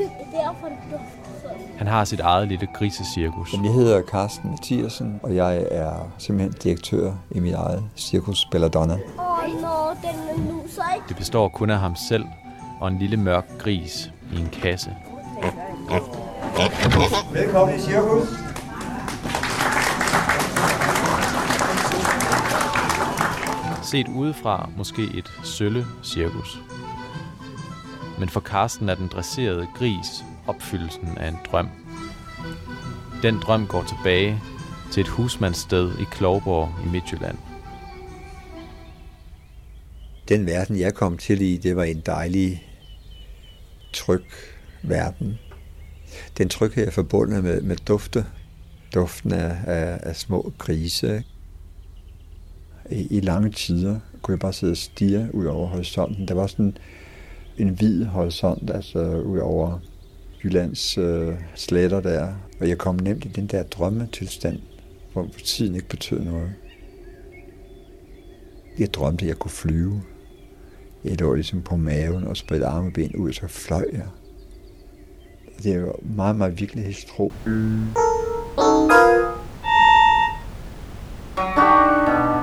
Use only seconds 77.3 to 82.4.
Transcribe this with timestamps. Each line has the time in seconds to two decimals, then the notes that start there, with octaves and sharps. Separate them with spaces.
77.46 A2
77.96 A4 A#4
78.58 C#4 D#4 F#4 A4
78.89 F4 A#4 B4 F5 G#5 D#6
79.64 A5 A#5
81.37 F#3
81.56 D3 D#4 F#4 G4
82.06 B2